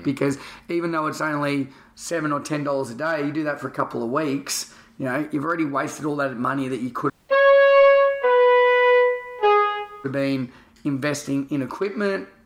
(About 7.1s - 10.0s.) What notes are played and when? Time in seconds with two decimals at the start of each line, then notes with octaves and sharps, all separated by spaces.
7.31 C#5
8.23 B4
9.42 G#4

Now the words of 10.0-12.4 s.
have been investing in equipment,